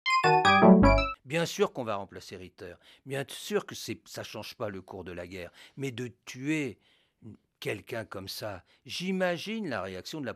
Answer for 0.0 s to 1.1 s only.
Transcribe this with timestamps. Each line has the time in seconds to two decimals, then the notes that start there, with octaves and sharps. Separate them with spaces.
0.06 C6 D#7
0.23 D#3 F#4 A5 D#7
0.45 G2 G3 G4 D#6 G#6 D7
0.62 F#3 G3 A3 E4
0.82 G1 C#4 E4 D7
0.98 E6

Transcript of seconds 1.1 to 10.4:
Bien sûr qu'on va remplacer Ritter, bien sûr que ça ne change pas le cours de la guerre, mais de tuer quelqu'un comme ça, j'imagine la réaction de la